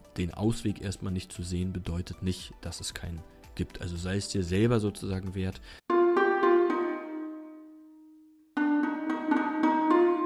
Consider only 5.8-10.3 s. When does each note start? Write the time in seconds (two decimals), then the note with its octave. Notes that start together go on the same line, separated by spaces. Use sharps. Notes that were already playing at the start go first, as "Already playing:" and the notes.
5.90 F4
6.17 G4
6.43 F4
6.70 D#4
8.57 D4
8.83 D#4
9.10 D#4
9.31 D4
9.36 D#4
9.63 D#4
9.90 F4